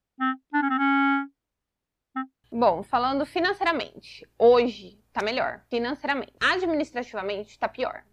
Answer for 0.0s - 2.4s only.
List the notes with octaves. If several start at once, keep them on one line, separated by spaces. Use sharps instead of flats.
C4
D4
C#4
C4
C#4
C4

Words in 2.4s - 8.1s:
Bom, falando financeiramente, hoje tá melhor, financeiramente. Administrativamente tá pior.